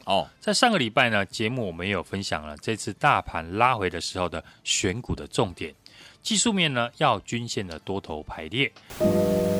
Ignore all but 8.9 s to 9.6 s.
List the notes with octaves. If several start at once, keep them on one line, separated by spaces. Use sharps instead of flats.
G2 F3 D#5